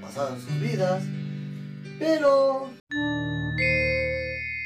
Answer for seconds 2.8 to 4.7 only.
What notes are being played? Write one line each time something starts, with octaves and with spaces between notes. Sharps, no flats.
D#2 A#2 D#3 D4 A6
C5 C7 C#7 D#7